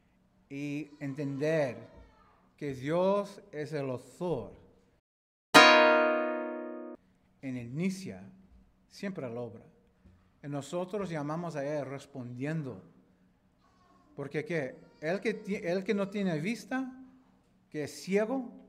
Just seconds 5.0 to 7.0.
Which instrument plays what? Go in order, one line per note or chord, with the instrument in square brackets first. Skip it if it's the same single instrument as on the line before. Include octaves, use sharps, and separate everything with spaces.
[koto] B3 D#4 F4 A#4 C#5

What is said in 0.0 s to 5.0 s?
y entender que Dios es el autor